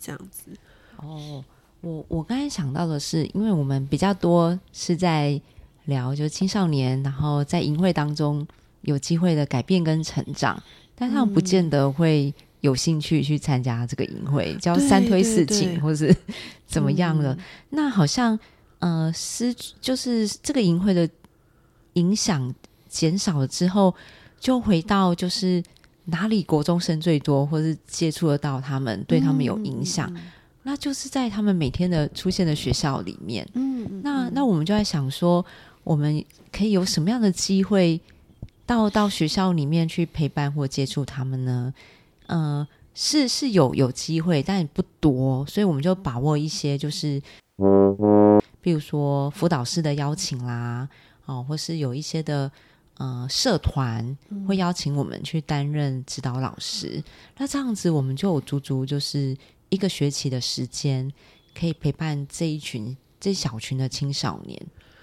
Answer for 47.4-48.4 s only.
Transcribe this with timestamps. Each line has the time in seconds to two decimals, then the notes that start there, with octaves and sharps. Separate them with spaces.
47.60 G2
48.00 G#2